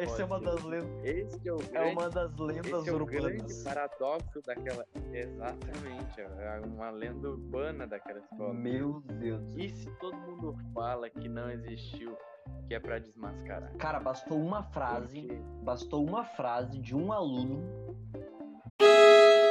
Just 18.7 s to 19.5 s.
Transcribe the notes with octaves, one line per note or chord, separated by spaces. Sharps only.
G#4 E5